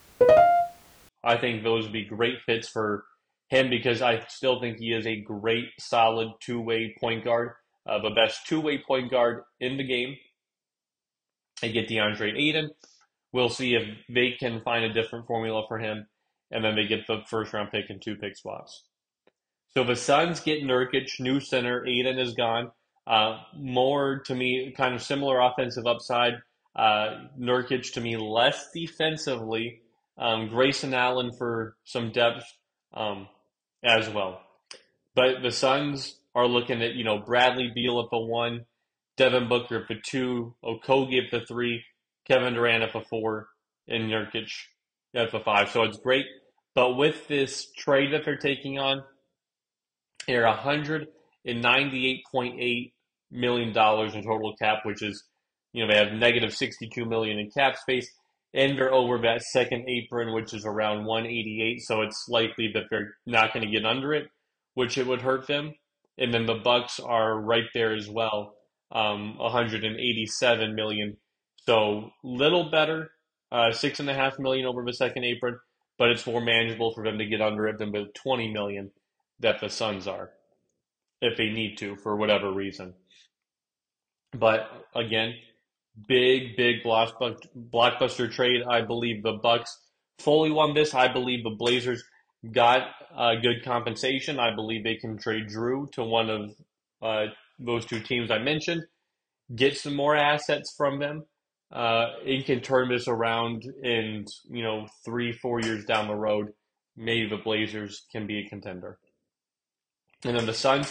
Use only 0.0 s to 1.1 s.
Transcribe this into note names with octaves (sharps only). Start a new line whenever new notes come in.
B4
D#5
F5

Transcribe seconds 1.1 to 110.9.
I think those would be great fits for him because I still think he is a great, solid two way point guard, uh, the best two way point guard in the game. They get DeAndre Ayton. We'll see if they can find a different formula for him. And then they get the first round pick and two pick swaps. So the Suns get Nurkic, new center. Ayton is gone. Uh, more to me, kind of similar offensive upside. Uh, Nurkic to me less defensively. Um, Grayson Allen for some depth um, as well. But the Suns are looking at you know Bradley Beal at the one, Devin Booker at the two, Okogie at the three, Kevin Durant at the four, and Nurkic at the five. So it's great. But with this trade that they're taking on, they're $198.8 million in total cap, which is, you know, they have negative 62 million in cap space. And they're over that second apron, which is around 188. So it's likely that they're not going to get under it, which it would hurt them. And then the Bucks are right there as well, um, 187 million. So little better, uh, six and a half million over the second apron, but it's more manageable for them to get under it than the 20 million that the Suns are, if they need to for whatever reason. But again, big, big blockbuster trade. I believe the Bucks fully won this. I believe the Blazers got uh, good compensation. I believe they can trade Jrue to one of uh, those two teams I mentioned, get some more assets from them. Uh, and can turn this around in you know three, four years down the road. Maybe the Blazers can be a contender. And then the Suns